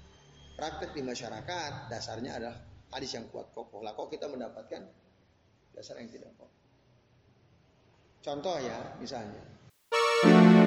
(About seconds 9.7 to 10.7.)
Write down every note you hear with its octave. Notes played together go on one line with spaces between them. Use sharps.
A#4 D5 C#6 E6
F3 A3 D4 F#4